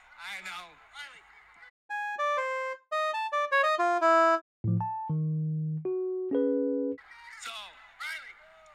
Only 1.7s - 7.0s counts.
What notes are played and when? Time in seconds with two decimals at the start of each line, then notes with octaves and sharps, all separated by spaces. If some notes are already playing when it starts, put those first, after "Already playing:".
1.90 G#5
2.19 D5
2.37 C5
2.92 D#5
3.14 A5
3.32 D5
3.52 C#5
3.63 D#5
3.79 F4
4.01 E4
4.64 A2 F3
4.81 A5
5.10 D#3
5.85 F#4
6.31 C#4 G#4 B4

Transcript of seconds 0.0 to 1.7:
I know. Riley.